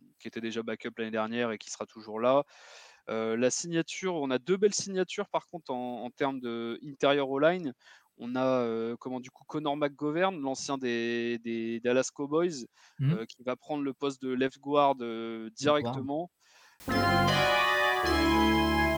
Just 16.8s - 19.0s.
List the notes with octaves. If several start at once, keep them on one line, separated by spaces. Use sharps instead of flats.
G1 C4 F4 C6
F#4 D5 D#5 G#5 B5 D6
D2 E4 G#5 C6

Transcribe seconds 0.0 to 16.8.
qui était déjà backup l'année dernière et qui sera toujours là. Euh, la signature, on a deux belles signatures par contre en, termes de intérieur line. On a comment du coup Connor McGovern, l'ancien des, des, Dallas Cowboys, mmh. qui va prendre le poste de left guard directement.